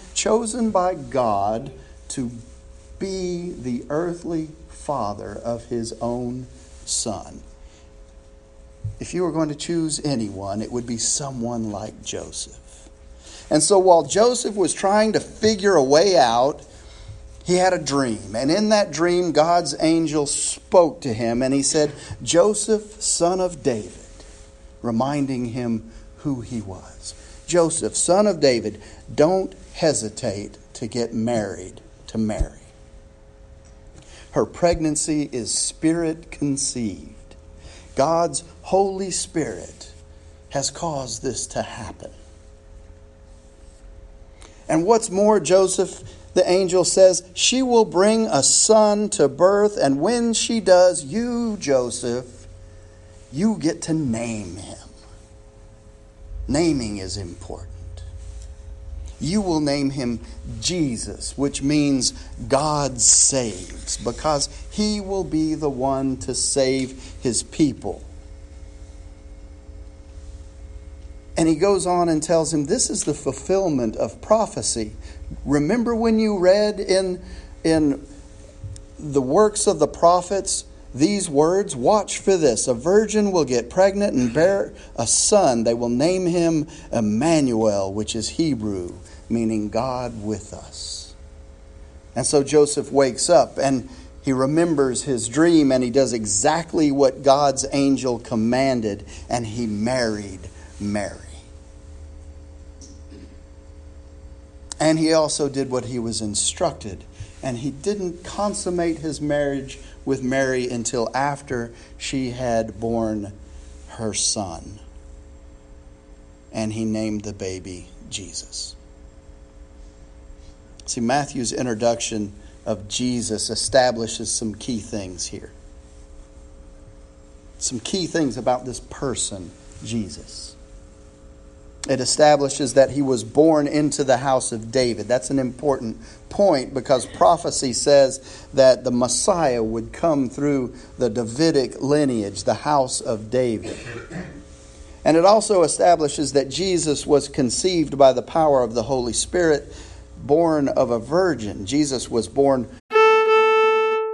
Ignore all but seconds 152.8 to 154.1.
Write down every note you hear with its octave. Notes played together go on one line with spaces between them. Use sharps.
A4
A4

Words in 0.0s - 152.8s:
chosen by God to be the earthly father of his own son. If you were going to choose anyone, it would be someone like Joseph. And so while Joseph was trying to figure a way out, he had a dream. And in that dream, God's angel spoke to him and he said, Joseph, son of David, reminding him who he was. Joseph, son of David, don't hesitate to get married to Mary. Her pregnancy is spirit conceived. God's Holy Spirit has caused this to happen. And what's more, Joseph, the angel says, she will bring a son to birth, and when she does, you, Joseph, you get to name him. Naming is important you will name him Jesus, which means God saves, because he will be the one to save his people. And he goes on and tells him this is the fulfillment of prophecy. Remember when you read in, in the works of the prophets these words? Watch for this. A virgin will get pregnant and bear a son. They will name him Emmanuel, which is Hebrew meaning God with us. And so Joseph wakes up and he remembers his dream and he does exactly what God's angel commanded and he married Mary. And he also did what he was instructed. And he didn't consummate his marriage with Mary until after she had born her son. And he named the baby Jesus. See, Matthew's introduction of Jesus establishes some key things here. Some key things about this person, Jesus. It establishes that he was born into the house of David. That's an important point because prophecy says that the Messiah would come through the Davidic lineage, the house of David. And it also establishes that Jesus was conceived by the power of the Holy Spirit, born of a virgin. Jesus was born